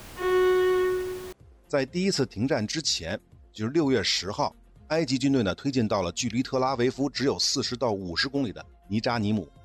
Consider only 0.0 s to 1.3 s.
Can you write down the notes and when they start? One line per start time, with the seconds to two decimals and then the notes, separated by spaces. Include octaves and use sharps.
0.18 F#4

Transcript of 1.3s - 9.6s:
在第一次停战之前，就是六月十号，埃及军队呢推进到了距离特拉维夫只有四十到五十公里的尼扎尼姆，